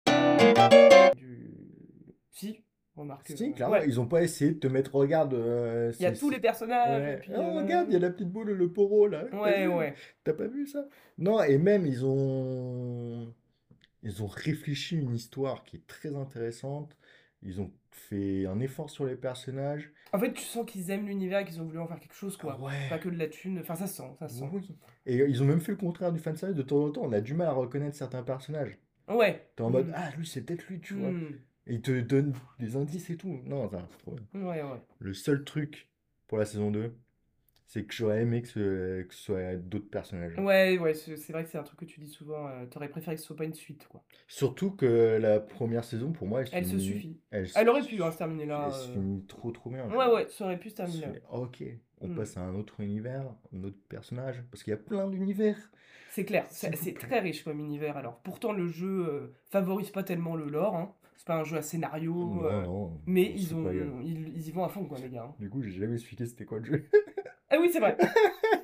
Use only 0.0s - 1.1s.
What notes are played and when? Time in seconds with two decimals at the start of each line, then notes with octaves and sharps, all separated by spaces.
0.07 E2 C3 B3 D4
0.39 F#3 G#3 A#3 B3
0.56 A#2 G4 E5
0.71 A#3 C#5 D5
0.90 G3 C4 F4 F#4 C5 C#5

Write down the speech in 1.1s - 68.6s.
du. Si, remarque. Si, euh, clairement, ils ont pas essayé de te mettre, regarde. Il y a tous les personnages. Ouais. et puis, Oh, regarde, il y a la petite boule, le poro là. Ouais, ouais. T'as pas vu ça? Non, et même ils ont ils ont réfléchi une histoire qui est très intéressante. Ils ont fait un effort sur les personnages. En fait, tu sens qu'ils aiment l'univers et qu'ils ont voulu en faire quelque chose, quoi. Ouais. Pas que de la thune. Enfin, ça se sent, ça se sent. Oui. Et ils ont même fait le contraire du fanservice. De temps en temps, on a du mal à reconnaître certains personnages. Ouais. T'es en mode, Mm. ah, lui, c'est peut-être lui, tu vois. Mm. Et ils te donnent des indices et tout. Non, ça, c'est trop bien. Ouais, ouais. Le seul truc pour la saison 2, c'est que j'aurais aimé que ce, que ce soit d'autres personnages. Ouais, ouais, c'est vrai que c'est un truc que tu dis souvent. euh, T'aurais préféré que ce soit pas une suite, quoi. Surtout que la première saison, pour moi, elle, Elle se suffit. Elle, Elle aurait pu hein, se terminer là. elle se euh. finit trop trop bien. Ouais, ouais, ça aurait pu se terminer là. ok, on Mm. passe à un autre univers, un autre personnage, parce qu'il y a plein d'univers. C'est clair, c'est très riche comme univers. Alors, pourtant, le jeu euh, favorise pas tellement le lore. Hein. C'est pas un jeu à scénario. Non, euh, non, mais ils, ont, ils y vont à fond, quoi, les gars. hein. Du coup, j'ai jamais expliqué c'était quoi le jeu. Ah oui, c'est vrai.